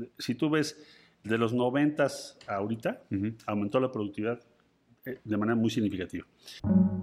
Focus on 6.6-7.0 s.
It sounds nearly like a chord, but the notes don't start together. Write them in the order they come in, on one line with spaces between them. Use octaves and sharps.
G2 G#3 F#3